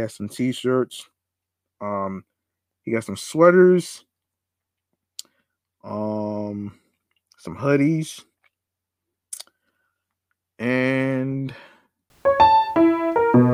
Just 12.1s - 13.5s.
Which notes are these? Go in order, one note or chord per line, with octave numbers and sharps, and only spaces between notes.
C#5
A5
E4
A#4
B2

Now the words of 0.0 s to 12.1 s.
has some t-shirts. Um he got some sweaters, um some hoodies, and